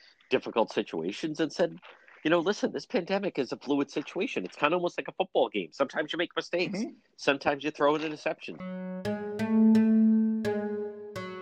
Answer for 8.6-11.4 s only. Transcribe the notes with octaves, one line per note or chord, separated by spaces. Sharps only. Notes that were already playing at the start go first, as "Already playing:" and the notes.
Already playing: F#3
G#3
A3
A3
G#3
F#3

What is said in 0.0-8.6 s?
difficult situations and said, you know, listen, this pandemic is a fluid situation. It's kind of almost like a football game. Sometimes you make mistakes. Mm-hmm. Sometimes you throw an interception.